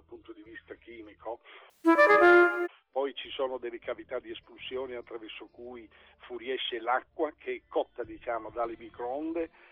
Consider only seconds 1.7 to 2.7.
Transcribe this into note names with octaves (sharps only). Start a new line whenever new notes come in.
E4
D5
G#4
F4